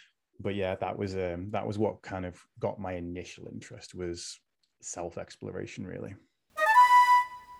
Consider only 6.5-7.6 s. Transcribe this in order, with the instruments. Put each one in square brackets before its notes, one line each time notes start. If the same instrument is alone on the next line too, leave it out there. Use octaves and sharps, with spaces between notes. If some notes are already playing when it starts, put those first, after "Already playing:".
[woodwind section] D#5
A5
B5